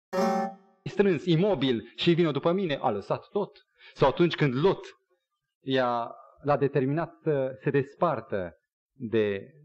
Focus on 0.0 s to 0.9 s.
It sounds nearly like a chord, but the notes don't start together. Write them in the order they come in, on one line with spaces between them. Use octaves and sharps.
F#3 G3 A3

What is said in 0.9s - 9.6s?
strâns imobil și vină după mine, a lăsat tot. Sau atunci când Lot i-a, l-a determinat să se despartă de